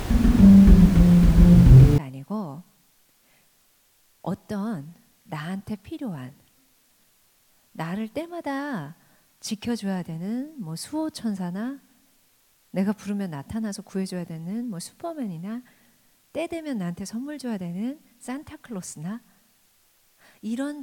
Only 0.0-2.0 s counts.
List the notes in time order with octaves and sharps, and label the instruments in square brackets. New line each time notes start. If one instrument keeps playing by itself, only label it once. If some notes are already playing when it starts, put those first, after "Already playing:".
[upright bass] B3
B3
G3
F3
E3
F3
E3
F3
B2
C3
D3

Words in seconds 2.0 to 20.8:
아니고 어떤 나한테 필요한 나를 때마다 지켜줘야 되는 뭐 수호 천사나 내가 부르면 나타나서 구해줘야 되는 뭐 슈퍼맨이나 때 되면 나한테 선물 줘야 되는 산타클로스나 이런